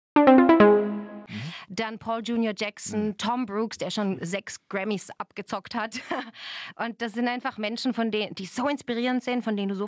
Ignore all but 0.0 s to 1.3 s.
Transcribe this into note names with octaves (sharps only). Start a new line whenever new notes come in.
D4
C4
F4
E4
G#3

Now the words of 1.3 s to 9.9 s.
Mhm. Dann Paul Junior Jackson, mhm. Tom Brooks, der schon sechs Grammys abgezockt hat. Und das sind einfach Menschen, von denen, die so inspirierend sind, von denen du so